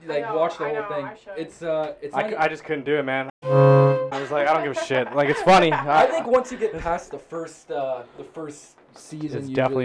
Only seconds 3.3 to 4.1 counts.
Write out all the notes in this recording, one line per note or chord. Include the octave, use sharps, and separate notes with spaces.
C#3 C5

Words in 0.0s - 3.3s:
Like know, watch the I whole know, thing. I should. It's uh, it's I, not c- I just couldn't do it, man.